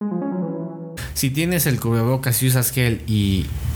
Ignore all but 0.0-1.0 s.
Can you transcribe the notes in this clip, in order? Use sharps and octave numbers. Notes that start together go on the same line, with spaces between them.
G#3
F3
C#4
F#3
E3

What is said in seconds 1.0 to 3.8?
Si tienes el cubrebocas y usas gel y,